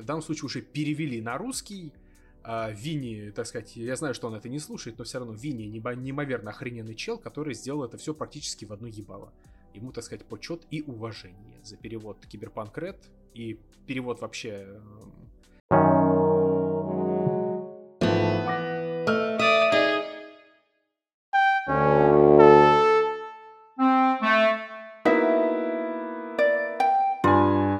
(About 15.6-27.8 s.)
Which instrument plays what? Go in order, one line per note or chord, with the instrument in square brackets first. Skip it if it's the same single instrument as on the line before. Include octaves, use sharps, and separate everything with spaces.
[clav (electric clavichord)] F#2 D#3 C#4 [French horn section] A#4
[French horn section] F#3 G#3
[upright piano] G#1 F3 A3 [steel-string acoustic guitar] E3 B3
[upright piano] F#5 D6 A#6
[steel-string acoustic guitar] A3 [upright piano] D#5 E6 F6
[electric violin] D5 D#6 [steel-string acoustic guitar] E5
[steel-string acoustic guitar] D#4 [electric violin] G#4 [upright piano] D5
[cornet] G5
[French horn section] D2 [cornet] C#4
[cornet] A4
[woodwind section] C4
A3
[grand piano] A#3 B3 E4 [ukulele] D#4 F#4 E5
[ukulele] D5
G5
[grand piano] G2 G#5 [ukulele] F4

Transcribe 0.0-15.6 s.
В данном случае уже перевели на русский. А Винни, так сказать, я знаю, что он это не слушает, но все равно Винни неимоверно охрененный чел, который сделал это все практически в одно ебало. Ему, так сказать, почет и уважение за перевод Киберпанк Ред и перевод вообще эм,